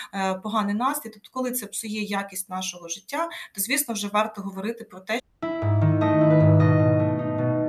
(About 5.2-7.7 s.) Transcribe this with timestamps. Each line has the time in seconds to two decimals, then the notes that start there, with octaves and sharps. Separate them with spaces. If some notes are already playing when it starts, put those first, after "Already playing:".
5.42 E4
5.62 G#2
5.81 D#3
6.01 A3 D#5
6.21 E4
6.30 B4
6.40 G#2
6.59 B2 D#5
6.79 B2
6.99 A3
7.19 D#4
7.38 B2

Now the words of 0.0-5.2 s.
е, поганий настрій. Тобто, коли це псує якість нашого життя, то звісно вже варто говорити про те,